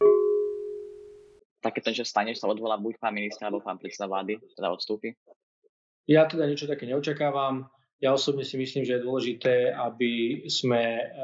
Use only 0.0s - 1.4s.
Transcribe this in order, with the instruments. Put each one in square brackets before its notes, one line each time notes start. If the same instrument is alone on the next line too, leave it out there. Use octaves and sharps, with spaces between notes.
[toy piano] F#4 G#4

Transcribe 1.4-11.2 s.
takéto niečo stane, že sa odvolá buď pán minister alebo pán predseda vlády, teda odstúpi? Ja teda niečo také neočakávam. Ja osobne si myslím, že je dôležité, aby sme eh,